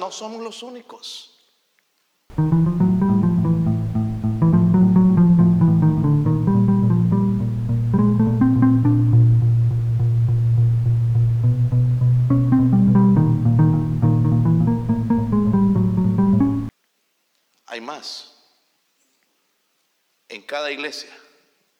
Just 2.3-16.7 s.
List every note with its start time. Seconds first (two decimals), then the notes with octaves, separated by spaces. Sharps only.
2.38 D#3
2.52 E3
2.66 F3
2.80 A2 F#3
3.02 G3
3.09 A2
3.23 F3
3.38 A2
3.45 E3
3.66 A2
3.95 A2
4.24 A2
4.42 E3
4.53 A2 F3
4.74 F#3
4.81 A2
4.96 F#3
5.10 A2
5.17 F3
5.39 A2 F3
5.61 E3
5.68 A2
5.82 D#3
5.97 A2
6.04 D3
6.25 A#2 D#3
6.47 G3
6.55 A#2
6.68 G3
6.83 A#2
6.90 F3
7.11 A#2 G3
7.40 A#2
7.69 A#2
7.94 G3
7.98 A#2 G#3
8.20 A3
8.27 A#2
8.41 C4
8.56 A#2
8.62 C4
8.85 A#2 D4
9.13 A#2
9.42 A#2
9.71 A#2
10.00 A#2
10.28 A#2
10.58 A#2
10.86 A#2
11.15 A#2
11.44 B2
11.72 B2
12.01 B2
12.30 B2 C#4
12.52 C4
12.59 B2
12.73 G3
12.88 B2
12.95 G3
13.16 A#2 D#3
13.45 A#2
13.59 D#3
13.73 A#2
14.02 A#2 D#3
14.25 D#3
14.32 A#2
14.45 E3
14.60 A#2
14.67 A#3
14.89 A2 A#3
15.10 A#3
15.18 A2
15.32 G#3
15.47 A2
15.54 G3
15.75 A2 F#3
15.97 F#3
16.04 A2
16.18 G3
16.33 A2
16.40 C#4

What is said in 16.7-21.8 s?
Hay más. En cada iglesia,